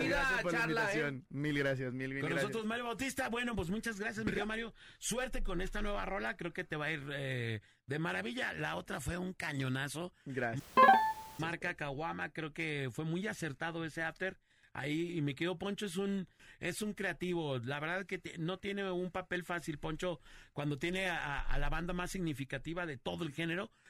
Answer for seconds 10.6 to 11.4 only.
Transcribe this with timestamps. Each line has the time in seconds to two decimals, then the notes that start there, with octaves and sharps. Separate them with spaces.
10.77 C5
10.82 C#5
10.88 G5
10.93 A5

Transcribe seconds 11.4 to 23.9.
Marca Kawama. Creo que fue muy acertado ese after. Ahí, y mi querido Poncho es un, es un creativo. La verdad que te- no tiene un papel fácil, Poncho, cuando tiene a, a la banda más significativa de todo el género.